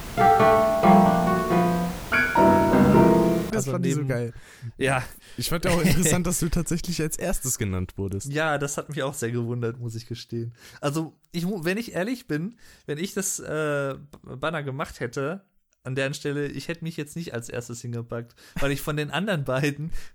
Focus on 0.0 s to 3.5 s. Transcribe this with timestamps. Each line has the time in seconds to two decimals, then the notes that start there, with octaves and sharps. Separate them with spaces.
0.17 G4 A4 F5
0.39 A3 D4 G4
0.83 F3 G3 A3 A#3
1.06 D4
1.27 F#4
1.50 F3 B3
2.12 F6 F#6 G#6 C#7 D7
2.35 F#1 G2 B2 E4 D5 A#5
2.72 F#1 C#2 G2
2.93 C3 E3 F3 G#3 A3 A#4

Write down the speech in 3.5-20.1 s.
Das also fand neben, ich so geil. Ja. Ich fand ja auch interessant, dass du tatsächlich als erstes genannt wurdest. Ja, das hat mich auch sehr gewundert, muss ich gestehen. Also, ich, wenn ich ehrlich bin, wenn ich das äh, Banner gemacht hätte, an der Stelle, ich hätte mich jetzt nicht als erstes hingepackt, weil ich von den anderen beiden,